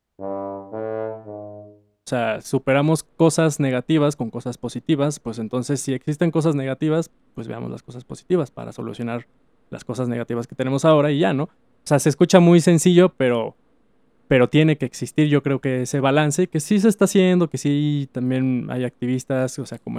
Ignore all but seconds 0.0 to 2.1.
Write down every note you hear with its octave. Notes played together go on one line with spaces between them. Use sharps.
G2
A2
G#2